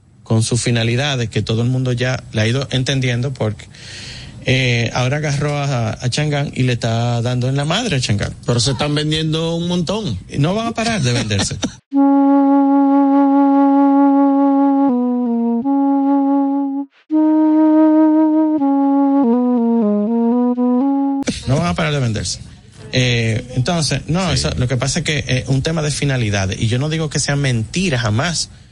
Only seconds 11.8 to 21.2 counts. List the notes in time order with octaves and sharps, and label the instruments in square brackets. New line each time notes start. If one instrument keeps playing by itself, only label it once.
[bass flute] C#4
B3
A#3
C#4
D#4
C#4
A#3
B3
A#3
G#3
A#3
B3
B3
C#4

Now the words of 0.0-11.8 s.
con sus finalidades, que todo el mundo ya le ha ido entendiendo, porque eh, ahora agarró a, a Changán y le está dando en la madre a Changán. Pero se están vendiendo un montón. No van a parar de venderse.